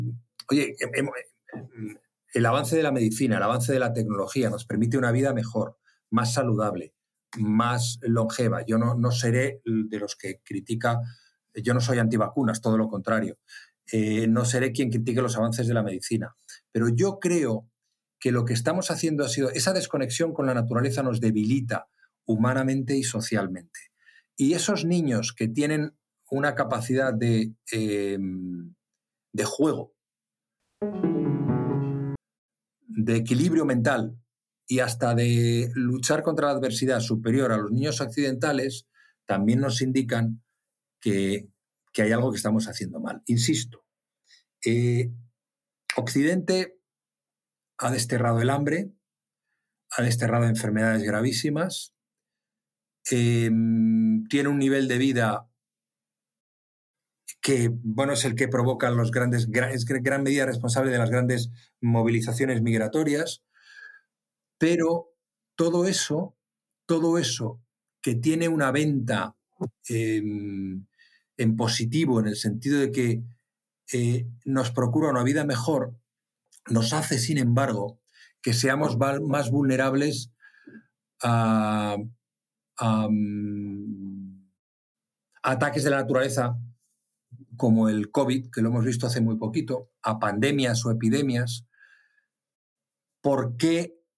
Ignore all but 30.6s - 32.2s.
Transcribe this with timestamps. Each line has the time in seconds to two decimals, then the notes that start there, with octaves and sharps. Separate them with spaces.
30.82 G#3
30.92 F#3
31.03 E3
31.14 D3
31.25 C#3
31.48 B2
31.70 C#3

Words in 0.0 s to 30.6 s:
oye, el avance de la medicina, el avance de la tecnología nos permite una vida mejor, más saludable, más longeva. Yo no, no seré de los que critica, yo no soy antivacunas, todo lo contrario. Eh, no seré quien critique los avances de la medicina. Pero yo creo que lo que estamos haciendo ha sido, esa desconexión con la naturaleza nos debilita humanamente y socialmente. Y esos niños que tienen una capacidad de, eh, de juego,